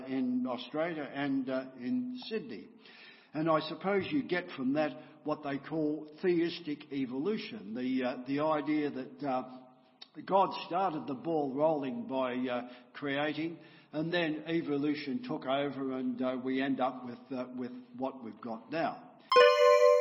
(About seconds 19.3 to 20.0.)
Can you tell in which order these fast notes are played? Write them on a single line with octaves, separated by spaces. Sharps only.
C6 B4 D5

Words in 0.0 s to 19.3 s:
in Australia and uh, in Sydney. And I suppose you get from that what they call theistic evolution, the, uh, the idea that God started the ball rolling by creating, and then evolution took over, and we end up with with what we've got now.